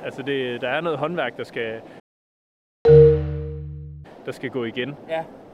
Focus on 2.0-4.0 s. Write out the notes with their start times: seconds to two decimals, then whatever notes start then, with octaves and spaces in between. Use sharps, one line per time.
2.85 D#2 D3 A#4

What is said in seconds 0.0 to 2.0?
Altså, det, der er noget håndværk, der skal,